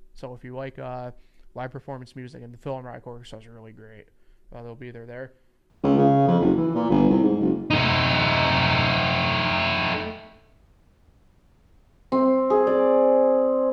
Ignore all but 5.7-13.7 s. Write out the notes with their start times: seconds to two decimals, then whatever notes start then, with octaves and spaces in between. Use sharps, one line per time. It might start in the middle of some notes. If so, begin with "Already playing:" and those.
5.83 C#2
5.98 C#3
6.28 F2
6.40 F#1
6.57 E3
6.74 A#2
6.90 G1
7.09 C2
7.23 G#2
7.41 F#1
7.70 A3 D#4
12.12 C4
12.50 G#4
12.67 D5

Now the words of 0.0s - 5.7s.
So if you like uh, live performance music, and the Philharmonic Orchestra is really great, uh, they'll be there there.